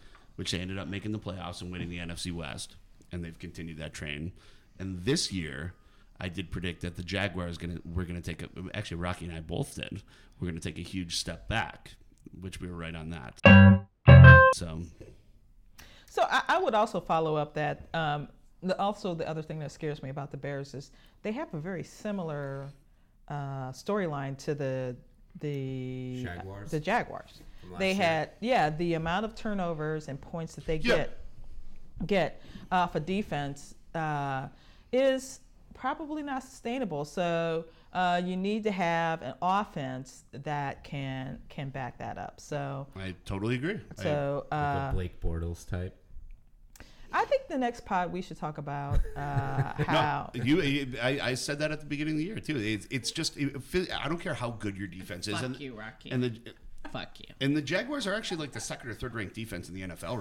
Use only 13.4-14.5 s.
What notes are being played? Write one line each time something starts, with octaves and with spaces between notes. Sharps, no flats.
G2 G3 C#5
F2 C3 C#5
C5